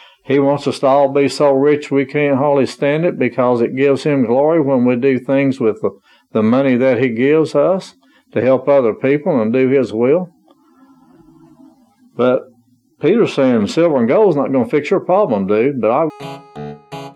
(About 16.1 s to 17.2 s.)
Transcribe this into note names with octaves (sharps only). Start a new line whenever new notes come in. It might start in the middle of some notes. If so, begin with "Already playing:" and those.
Already playing: G#4
C#3 E3
D2
C#3 E3